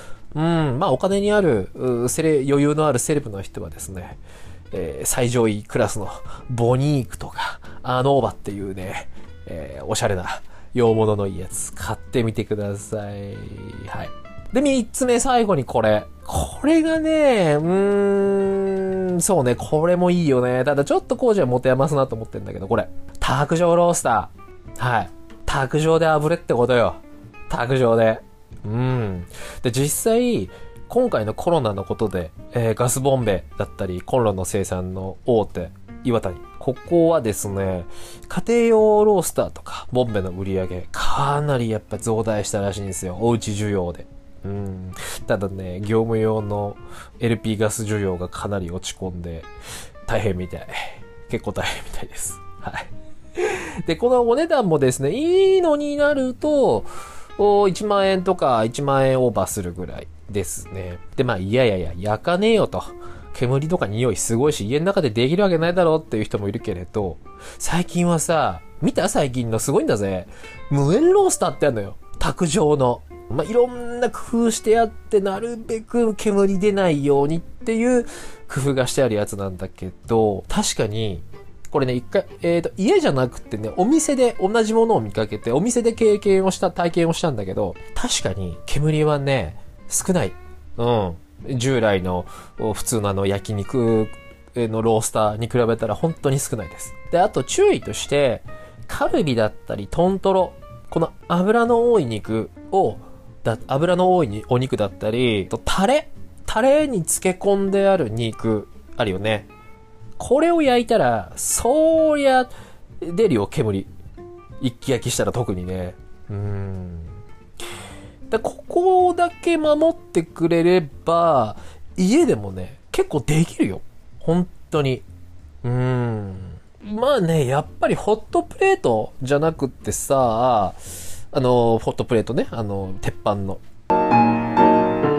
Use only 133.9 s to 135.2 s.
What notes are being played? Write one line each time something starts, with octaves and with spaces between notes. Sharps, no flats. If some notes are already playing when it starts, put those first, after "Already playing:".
Already playing: F#3 A#3 D#4 A5
A#2 G#5
F#3 A#3 D#4 A5
D3